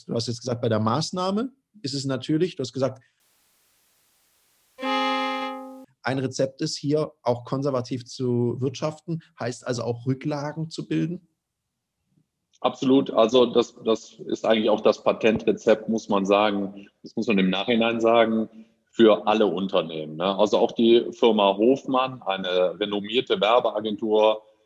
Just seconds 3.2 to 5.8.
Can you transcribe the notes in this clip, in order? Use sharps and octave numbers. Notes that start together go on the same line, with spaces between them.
C4 G#4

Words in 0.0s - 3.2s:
Du hast jetzt gesagt, bei der Maßnahme ist es natürlich, du hast gesagt,